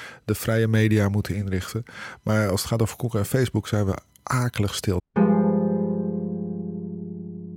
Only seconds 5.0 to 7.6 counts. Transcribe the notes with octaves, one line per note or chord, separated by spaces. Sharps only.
G2 F3 G#3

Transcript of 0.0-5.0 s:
de vrije media moeten inrichten. Maar als het gaat over Google en Facebook zijn we akelig stil.